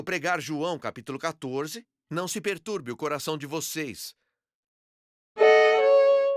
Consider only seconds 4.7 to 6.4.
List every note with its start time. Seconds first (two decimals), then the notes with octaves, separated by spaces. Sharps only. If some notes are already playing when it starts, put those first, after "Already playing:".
5.39 A4 D#5 F#5
5.80 C#5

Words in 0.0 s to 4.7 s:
pregar João capítulo 14, não se perturbe o coração de vocês.